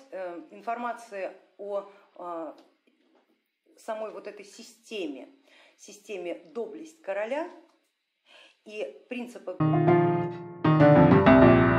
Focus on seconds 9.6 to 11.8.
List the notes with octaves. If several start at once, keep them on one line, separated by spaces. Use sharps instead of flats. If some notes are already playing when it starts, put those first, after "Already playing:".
Already playing: D#3 D#4
F4
F3 F4
D#3 D#4
D3 D4
F2 F3
G2 G3
C2 C3
A#1 A#2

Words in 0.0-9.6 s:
э, информацию о э, самой вот этой системе, системе доблесть короля, и принципов